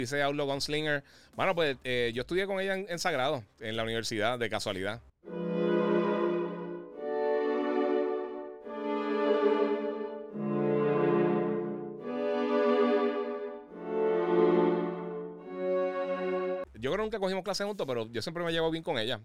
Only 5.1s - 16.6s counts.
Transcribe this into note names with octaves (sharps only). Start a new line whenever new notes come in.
F3 G#3 D4 G#4 B4
B3 D4 F#4 A4 D5
A3 D4 G#4 B4 D5
D3 F3 G#3
B3 D4 G#4 B4 D5
F3 A3 D4 F#4 A4
F#3 C#4 F#4 C#5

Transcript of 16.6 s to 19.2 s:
Yo creo que nunca cogimos clases juntos, pero yo siempre me llevo bien con ella.